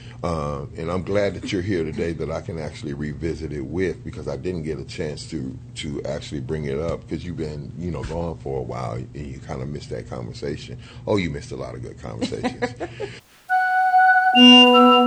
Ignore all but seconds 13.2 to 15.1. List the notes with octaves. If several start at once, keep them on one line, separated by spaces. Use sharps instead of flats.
F#5 F#6
B3 F7
E6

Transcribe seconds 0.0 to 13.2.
Uh, and I'm glad that you're here today that I can actually revisit it with because I didn't get a chance to to actually bring it up because you've been you know gone for a while and you kind of missed that conversation. Oh, you missed a lot of good conversations.